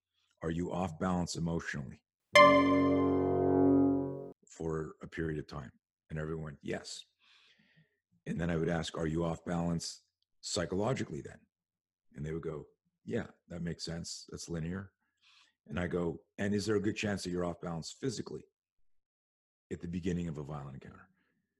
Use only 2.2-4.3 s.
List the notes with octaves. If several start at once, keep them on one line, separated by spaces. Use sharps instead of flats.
F#1 F#2 C#3 D5 C6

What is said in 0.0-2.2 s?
are you off balance emotionally?